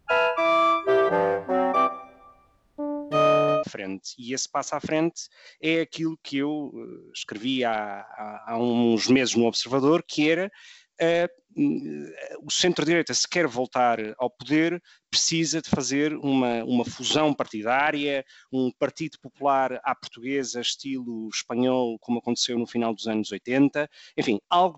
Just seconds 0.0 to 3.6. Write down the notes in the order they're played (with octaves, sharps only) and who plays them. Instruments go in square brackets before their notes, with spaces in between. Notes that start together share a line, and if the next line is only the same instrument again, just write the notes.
[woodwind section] B4 E5 G#5 A5 F6
E4 D6
C2 E4 G4
G2 F3
F#3 C4
E3 G3 C4 D6
[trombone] D4
[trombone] D3 [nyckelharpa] D#5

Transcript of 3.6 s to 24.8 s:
frente. E esse passo à frente é aquilo que eu escrevi há, há, uns meses no Observador, que era o centro-direita, se quer voltar ao poder, precisa de fazer uma, uma fusão partidária, um partido popular à portuguesa, estilo espanhol, como aconteceu no final dos anos 80, enfim, algo